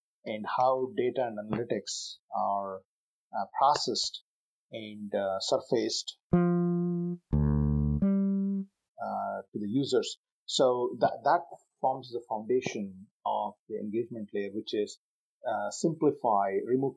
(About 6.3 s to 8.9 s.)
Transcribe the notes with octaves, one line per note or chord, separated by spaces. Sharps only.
F3
D2
G3